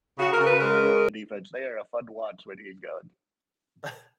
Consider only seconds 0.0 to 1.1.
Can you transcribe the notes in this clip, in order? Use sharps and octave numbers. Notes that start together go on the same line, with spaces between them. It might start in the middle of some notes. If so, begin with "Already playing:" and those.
C#3 F#4
A#4
C#3
B4
G#3 A#4
C#4